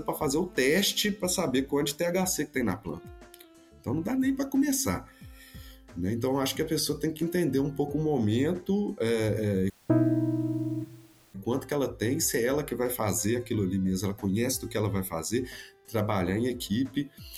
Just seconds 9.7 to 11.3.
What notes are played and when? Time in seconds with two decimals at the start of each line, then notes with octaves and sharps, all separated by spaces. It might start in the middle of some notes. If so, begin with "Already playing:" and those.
9.90 B2 D#4 E4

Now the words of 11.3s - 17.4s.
quanto que ela tem, se é ela que vai fazer aquilo ali mesmo, ela conhece do que ela vai fazer, trabalhar em equipe.